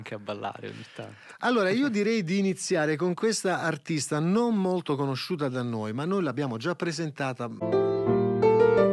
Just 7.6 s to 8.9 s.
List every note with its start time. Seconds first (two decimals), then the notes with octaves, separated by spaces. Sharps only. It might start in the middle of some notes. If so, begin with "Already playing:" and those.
Already playing: A2 F3 A3 E4
7.72 G4
8.06 A#2 G3
8.42 A4
8.60 A#4
8.77 G3 D5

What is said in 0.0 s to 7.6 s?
anche a ballare ogni tanto. Allora, io direi di iniziare con questa artista non molto conosciuta da noi, ma noi l'abbiamo già presentata